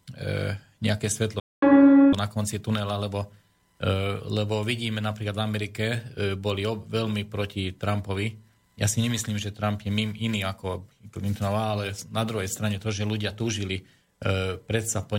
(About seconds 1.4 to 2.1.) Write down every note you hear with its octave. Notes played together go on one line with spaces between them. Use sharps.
C#4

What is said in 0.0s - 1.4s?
e, nejaké svetlo